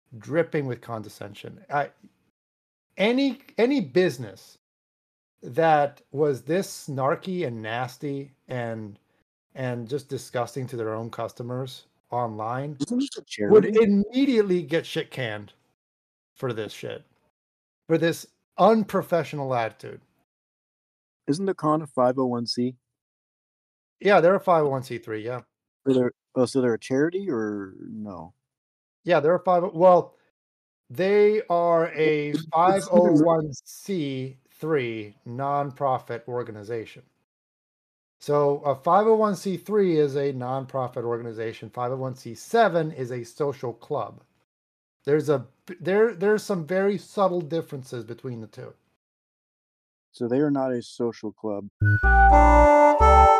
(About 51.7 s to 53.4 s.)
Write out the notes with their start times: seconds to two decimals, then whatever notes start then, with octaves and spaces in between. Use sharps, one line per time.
51.81 G#2 F#6
52.03 A#1 G4 G#5
52.31 D4 E4 C#5 D5 A5 A#5
53.00 C#2 G4 A4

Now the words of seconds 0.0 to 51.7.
dripping with condescension. I, any any business that was this snarky and nasty and and just disgusting to their own customers online Isn't this a would immediately get shit canned for this shit for this unprofessional attitude Isn't the con a five hundred one c? yeah they're a 501c3 yeah they're oh, so they're a charity or no? yeah they're a 5 well they are a 501c3 nonprofit organization. So uh, a 501c3 is a nonprofit organization. 501c7 is a social club. There's a there there's some very subtle differences between the two. So they are not a social club.